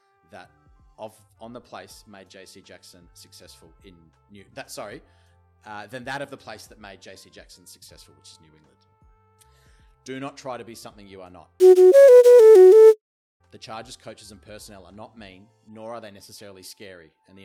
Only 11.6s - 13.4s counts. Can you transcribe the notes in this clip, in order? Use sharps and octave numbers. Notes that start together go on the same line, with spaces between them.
F#4
F#4
C#5
B4
B4
A4
F#4
A4